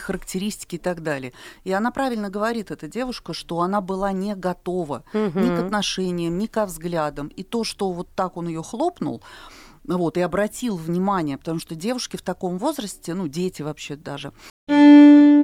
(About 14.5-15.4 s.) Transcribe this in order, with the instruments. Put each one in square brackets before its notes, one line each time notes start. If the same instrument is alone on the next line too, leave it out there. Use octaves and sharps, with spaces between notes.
[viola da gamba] D4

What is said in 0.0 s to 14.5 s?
характеристики и так далее. И она правильно говорит, эта девушка, что она была не готова ни к отношениям, ни ко взглядам. И то, что вот так он ее хлопнул, вот, и обратил внимание, потому что девушки в таком возрасте, ну, дети вообще даже,